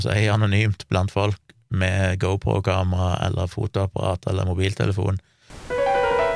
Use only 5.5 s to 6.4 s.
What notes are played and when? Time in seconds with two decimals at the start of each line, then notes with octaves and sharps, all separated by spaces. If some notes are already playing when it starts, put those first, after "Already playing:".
5.70 B4
5.78 C#5
5.86 G5
5.94 B4
6.03 A#4
6.11 B4
6.19 E5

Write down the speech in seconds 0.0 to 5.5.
på å si, anonymt blant folk med GoPro-kamera eller fotoapparat eller mobiltelefon,